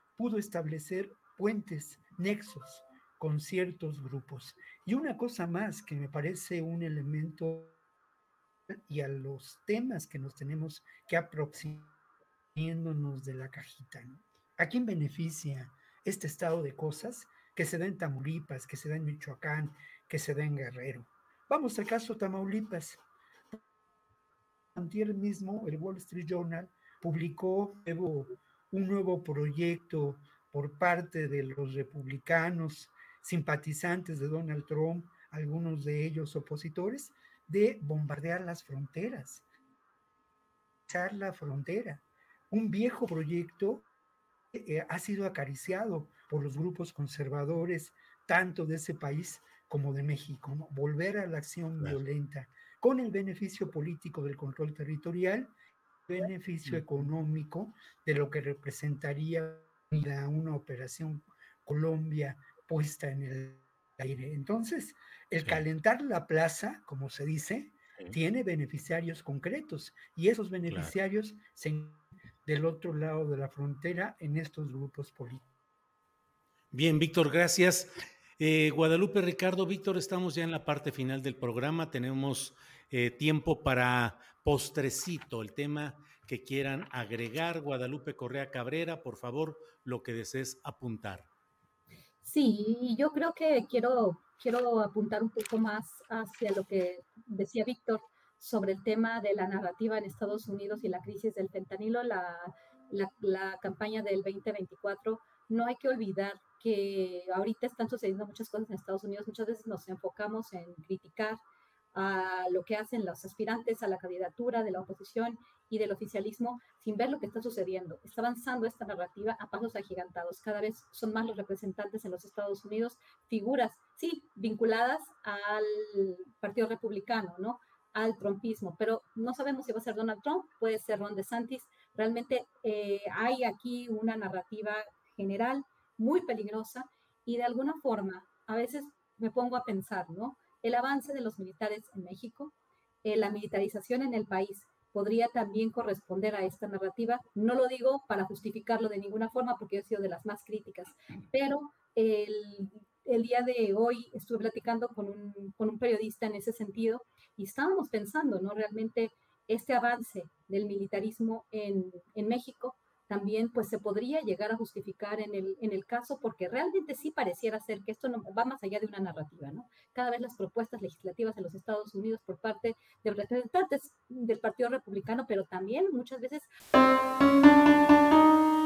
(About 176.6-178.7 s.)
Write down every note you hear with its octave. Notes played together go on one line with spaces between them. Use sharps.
C4
C#4
D4
D4
D4
D#4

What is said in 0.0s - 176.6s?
pudo establecer puentes, nexos con ciertos grupos. Y una cosa más que me parece un elemento y a los temas que nos tenemos que aproximarnos de la cajita. ¿A quién beneficia este estado de cosas que se da en Tamaulipas, que se da en Michoacán, que se da en Guerrero? Vamos al caso Tamaulipas. Antier mismo, el Wall Street Journal publicó un nuevo proyecto por parte de los republicanos simpatizantes de Donald Trump, algunos de ellos opositores, de bombardear las fronteras, echar la frontera. Un viejo proyecto eh, ha sido acariciado por los grupos conservadores, tanto de ese país como de México, volver a la acción violenta con el beneficio político del control territorial, beneficio económico de lo que representaría una operación Colombia puesta en el aire. Entonces, el calentar la plaza, como se dice, tiene beneficiarios concretos y esos beneficiarios se del otro lado de la frontera en estos grupos políticos. Bien, Víctor, gracias. Eh, Guadalupe Ricardo, Víctor, estamos ya en la parte final del programa. Tenemos eh, tiempo para postrecito, el tema que quieran agregar. Guadalupe Correa Cabrera, por favor, lo que desees apuntar. Sí, yo creo que quiero, quiero apuntar un poco más hacia lo que decía Víctor sobre el tema de la narrativa en Estados Unidos y la crisis del fentanilo, la, la, campaña del 2024. No hay que olvidar que ahorita están sucediendo muchas cosas en Estados Unidos. Muchas veces nos enfocamos en criticar a lo que hacen los aspirantes a la candidatura de la oposición y del oficialismo sin ver lo que está sucediendo. Está avanzando esta narrativa a pasos agigantados. Cada vez son más los representantes en los Estados Unidos, figuras, sí, vinculadas al Partido Republicano, ¿no? Al trumpismo, pero no sabemos si va a ser Donald Trump, puede ser Ron DeSantis. Realmente eh, hay aquí una narrativa general muy peligrosa y de alguna forma a veces me pongo a pensar, ¿no? El avance de los militares en México, eh, la militarización en el país, podría también corresponder a esta narrativa. No lo digo para justificarlo de ninguna forma, porque he sido de las más críticas, pero el, día de hoy estuve platicando con un, con un, periodista en ese sentido y estábamos pensando, ¿no? Realmente este avance del militarismo en, en México también pues se podría llegar a justificar en el, en el caso porque realmente sí pareciera ser que esto no, va más allá de una narrativa, ¿no? Cada vez las propuestas legislativas en los Estados Unidos por parte de representantes del Partido Republicano, pero también muchas veces